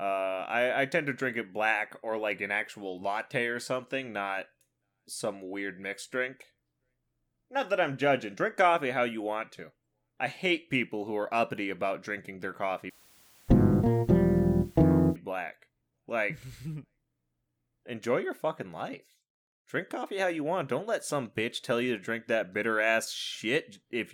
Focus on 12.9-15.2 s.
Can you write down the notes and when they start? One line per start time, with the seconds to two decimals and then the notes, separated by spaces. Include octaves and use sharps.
13.50 G1 G#2 B2 F3
13.83 A#2 A#3
14.09 E1 F3 G3
14.77 F2 D#3 E3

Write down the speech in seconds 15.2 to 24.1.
black. Like, enjoy your fucking life. Drink coffee how you want. Don't let some bitch tell you to drink that bitter ass shit if